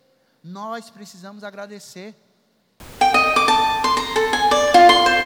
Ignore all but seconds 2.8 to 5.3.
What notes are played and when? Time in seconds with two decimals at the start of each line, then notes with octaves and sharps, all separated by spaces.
3.01 G5
3.14 D#5
3.36 D6
3.48 A5
3.84 C6
3.97 A#5
4.16 A4
4.33 G#5
4.51 D5
4.74 F4
4.89 C6
5.06 C5